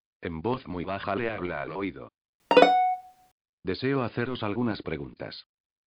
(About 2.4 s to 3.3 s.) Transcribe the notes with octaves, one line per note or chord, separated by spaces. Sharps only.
A#5
B4
F#5